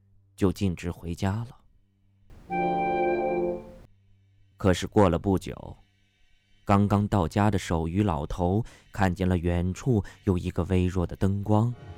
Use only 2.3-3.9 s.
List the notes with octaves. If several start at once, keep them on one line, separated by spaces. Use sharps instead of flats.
D2 F3 G5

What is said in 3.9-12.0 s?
可是过了不久，刚刚到家的守鱼老头看见了远处有一个微弱的灯光。